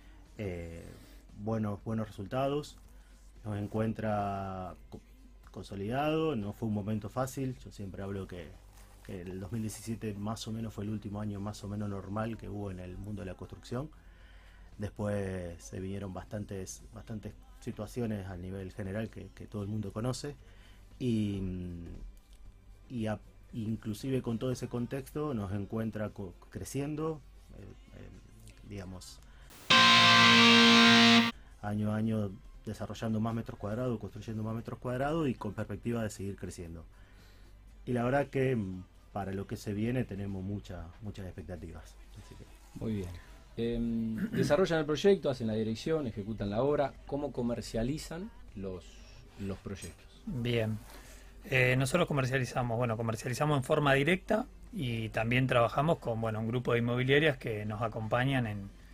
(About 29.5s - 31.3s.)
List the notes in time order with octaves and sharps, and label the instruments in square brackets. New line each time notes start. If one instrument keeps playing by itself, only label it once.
[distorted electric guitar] A#3 C5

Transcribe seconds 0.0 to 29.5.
eh, buenos, buenos resultados. Nos encuentra consolidado, no fue un momento fácil. Yo siempre hablo que el 2017 más o menos fue el último año más o menos normal que hubo en el mundo de la construcción Después se vinieron bastantes, bastantes situaciones a nivel general que, todo el mundo conoce. Y, y inclusive con todo ese contexto nos encuentra creciendo, eh, eh, digamos,